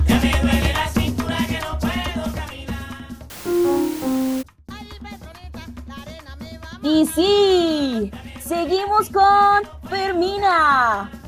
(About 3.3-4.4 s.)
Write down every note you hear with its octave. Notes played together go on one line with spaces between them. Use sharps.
F4
C#4
D#4
C4